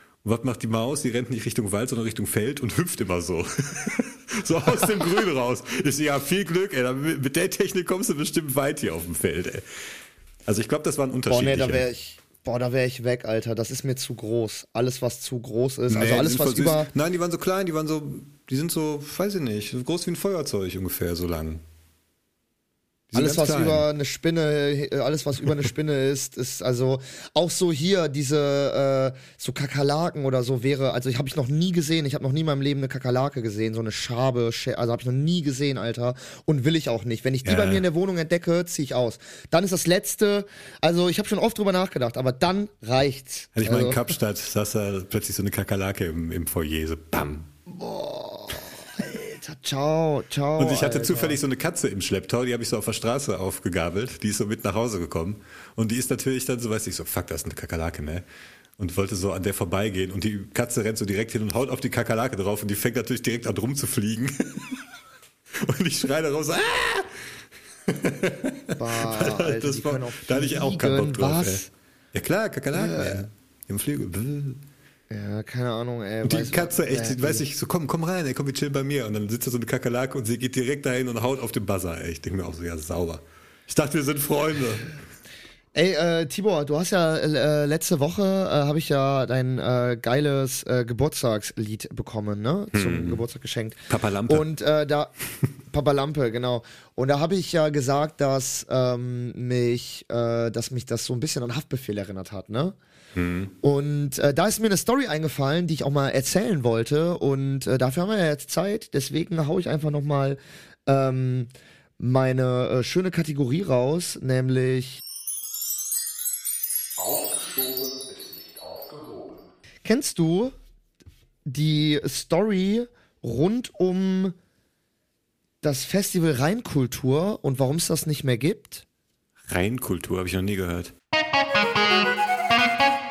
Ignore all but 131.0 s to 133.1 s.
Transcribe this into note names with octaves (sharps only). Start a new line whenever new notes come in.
D#4 F5
C#4 D#5
C#5
G#3
A#4
G#3 G#4
F#4
B4
G#5
F#5
F5
F#5
F5
A#3
B3 F5
C#4 G#5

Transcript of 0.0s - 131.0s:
Was macht die Maus? Die rennt nicht Richtung Wald, sondern Richtung Feld und hüpft immer so. so aus dem Grün raus. Ich ja, viel Glück, ey. Mit der Technik kommst du bestimmt weit hier auf dem Feld, ey. Also ich glaube, das waren Boah, unterschiedliche. nee, da wäre ich. Boah, da wäre ich weg, Alter. Das ist mir zu groß. Alles, was zu groß ist. Nee, also alles, was über. Nein, die waren so klein, die waren so, die sind so, weiß ich nicht, so groß wie ein Feuerzeug ungefähr, so lang. Alles, was klein. über eine Spinne, äh, alles, was über eine Spinne ist, ist also auch so hier diese äh, so Kakerlaken oder so wäre, also ich habe ich noch nie gesehen, ich habe noch nie in meinem Leben eine Kakerlake gesehen, so eine Schabe, also habe ich noch nie gesehen, Alter, und will ich auch nicht. Wenn ich die Ja. bei mir in der Wohnung entdecke, zieh ich aus. Dann ist das letzte, also ich habe schon oft drüber nachgedacht, aber dann reicht's. Hatte ich mal in also, Kapstadt, saß da plötzlich so eine Kakerlake im, im Foyer, so bam. Alter, ciao, ciao. Und ich hatte Alter. zufällig so eine Katze im Schlepptau, die habe ich so auf der Straße aufgegabelt, die ist so mit nach Hause gekommen. Und die ist natürlich dann so, weiß ich, so, fuck, das ist eine Kakerlake, ne? Und wollte so an der vorbeigehen und die Katze rennt so direkt hin und haut auf die Kakerlake drauf und die fängt natürlich direkt an rumzufliegen. und ich schreie da raus, ah! Bah, Alter, das war, da hatte ich auch keinen Bock drauf. Ja klar, Kakerlaken, ey. Im Flügel. Ja, keine Ahnung, ey. Und die Katze, echt, äh, weiß ich, so komm, komm rein, ey, komm, wir chillen bei mir. Und dann sitzt da so eine Kakerlake und sie geht direkt dahin und haut auf den Buzzer, ey. Ich denke mir auch so, ja, sauber. Ich dachte, wir sind Freunde. Ey, äh, Tibor, du hast ja äh, letzte Woche äh, habe ich ja dein äh, geiles äh, Geburtstagslied bekommen, ne? Zum Geburtstag geschenkt. Papa Lampe. Und äh, da Papa Lampe, genau. Und da habe ich ja gesagt, dass ähm, mich, äh, dass mich das so ein bisschen an Haftbefehl erinnert hat, ne? Und äh, da ist mir eine Story eingefallen, die ich auch mal erzählen wollte. Und äh, dafür haben wir ja jetzt Zeit. Deswegen hau ich einfach noch mal ähm, meine äh, schöne Kategorie raus, nämlich Kennst du die Story rund um das Festival Rheinkultur und warum es das nicht mehr gibt? Reinkultur habe ich noch nie gehört.